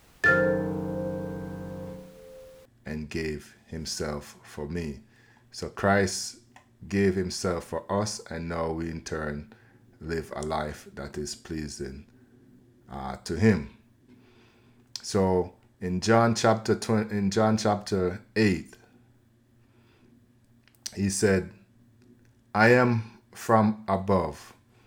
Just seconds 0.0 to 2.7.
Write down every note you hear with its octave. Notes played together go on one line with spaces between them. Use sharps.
F#1 D#3 A4 C5 F6 A6